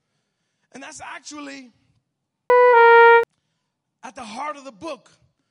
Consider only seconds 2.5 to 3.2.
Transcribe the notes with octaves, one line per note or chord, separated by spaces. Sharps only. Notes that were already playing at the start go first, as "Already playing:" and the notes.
Already playing: B4
A#4